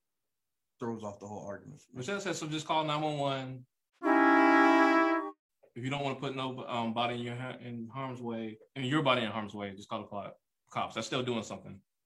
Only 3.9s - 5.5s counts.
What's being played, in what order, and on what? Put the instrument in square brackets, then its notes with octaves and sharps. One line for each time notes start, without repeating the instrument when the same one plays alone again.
[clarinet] C#4 [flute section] D#4 G4 C#6 [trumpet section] E4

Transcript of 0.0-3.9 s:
throws off the whole argument. Michelle says so. Just call nine one one